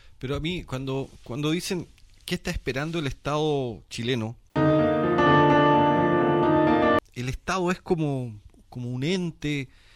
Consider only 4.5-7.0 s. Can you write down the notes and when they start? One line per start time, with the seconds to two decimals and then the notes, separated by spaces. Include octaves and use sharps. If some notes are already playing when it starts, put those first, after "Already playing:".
4.56 D3 D#4
4.79 A#3
5.03 F3
5.18 D4
5.27 D3
5.50 D3 D4
5.73 A#3
5.96 F3
6.20 D3
6.43 D3 D#4
6.67 A#3 D#4
6.82 D4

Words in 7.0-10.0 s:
el Estado es como, como un ente,